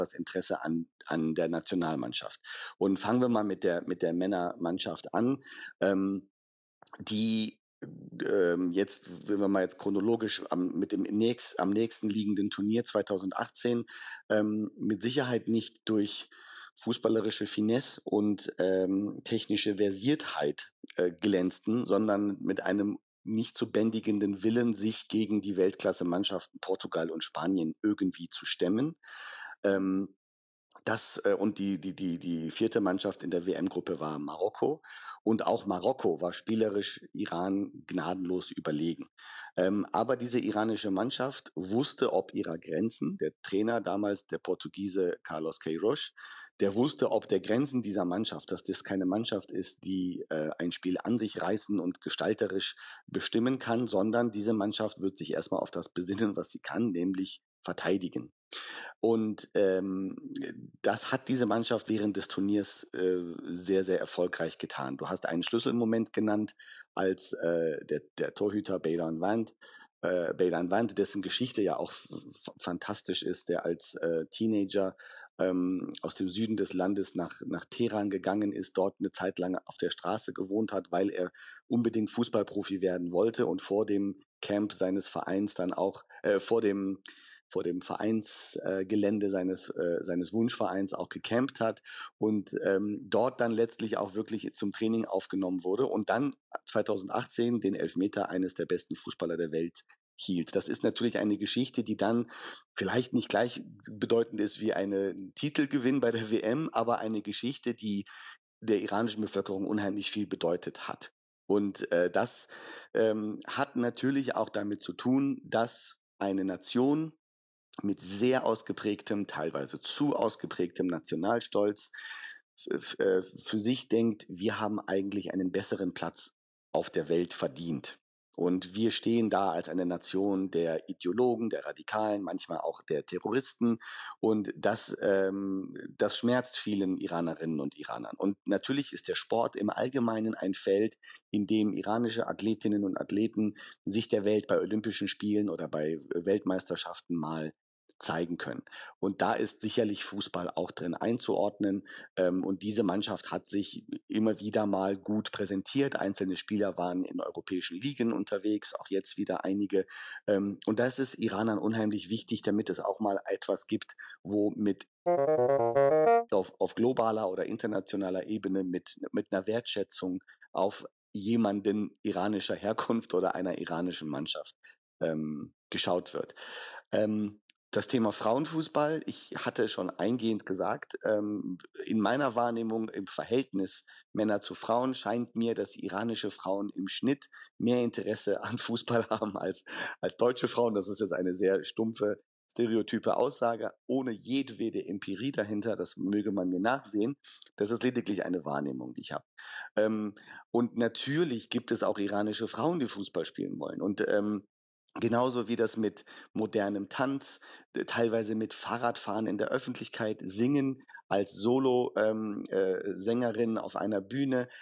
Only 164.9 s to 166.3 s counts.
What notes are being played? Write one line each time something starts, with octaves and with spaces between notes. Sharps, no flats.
F3
C#3
D#3
B2
C#3
A#2
C#3
D#3
A#3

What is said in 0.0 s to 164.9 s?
das Interesse an, an der Nationalmannschaft. Und fangen wir mal mit der, mit der Männermannschaft an. Ähm, die ähm, jetzt, wenn wir mal jetzt chronologisch am, mit dem nächst, am nächsten liegenden Turnier 2018 ähm, mit Sicherheit nicht durch fußballerische Finesse und ähm, technische Versiertheit äh, glänzten, sondern mit einem nicht zu bändigenden Willen, sich gegen die Weltklasse-Mannschaften Portugal und Spanien irgendwie zu stemmen. Ähm, das äh, und die die die die vierte Mannschaft in der WM-Gruppe war Marokko und auch Marokko war spielerisch Iran gnadenlos überlegen. Ähm, aber diese iranische Mannschaft wusste ob ihrer Grenzen. Der Trainer damals der Portugiese Carlos Queiroz, der wusste ob der Grenzen dieser Mannschaft, dass das keine Mannschaft ist, die äh, ein Spiel an sich reißen und gestalterisch bestimmen kann, sondern diese Mannschaft wird sich erstmal auf das besinnen, was sie kann, nämlich verteidigen. Und ähm, das hat diese Mannschaft während des Turniers äh, sehr, sehr erfolgreich getan. Du hast einen Schlüsselmoment genannt, als äh, der, der Torhüter Beiran Wand, äh, Beiran Wand, dessen Geschichte ja auch fantastisch ist, der als äh, Teenager ähm, aus dem Süden des Landes nach, nach Teheran gegangen ist, dort eine Zeit lang auf der Straße gewohnt hat, weil er unbedingt Fußballprofi werden wollte und vor dem Camp seines Vereins dann auch, äh, vor dem vor dem Vereinsgelände äh, seines, äh, seines Wunschvereins auch gecampt hat und ähm, dort dann letztlich auch wirklich zum Training aufgenommen wurde und dann 2018 den Elfmeter eines der besten Fußballer der Welt hielt. Das ist natürlich eine Geschichte, die dann vielleicht nicht gleich bedeutend ist wie eine Titelgewinn bei der WM, aber eine Geschichte, die der iranischen Bevölkerung unheimlich viel bedeutet hat. Und äh, das ähm, hat natürlich auch damit zu tun, dass eine Nation mit sehr ausgeprägtem, teilweise zu ausgeprägtem Nationalstolz äh, für sich denkt, wir haben eigentlich einen besseren Platz auf der Welt verdient. Und wir stehen da als eine Nation der Ideologen, der Radikalen, manchmal auch der Terroristen. Und das, ähm, das schmerzt vielen Iranerinnen und Iranern. Und natürlich ist der Sport im Allgemeinen ein Feld, in dem iranische Athletinnen und Athleten sich der Welt bei Olympischen Spielen oder bei Weltmeisterschaften mal zeigen können. Und da ist sicherlich Fußball auch drin einzuordnen. Ähm, und diese Mannschaft hat sich immer wieder mal gut präsentiert. Einzelne Spieler waren in europäischen Ligen unterwegs, auch jetzt wieder einige. Ähm, und das ist Iranern unheimlich wichtig, damit es auch mal etwas gibt, wo mit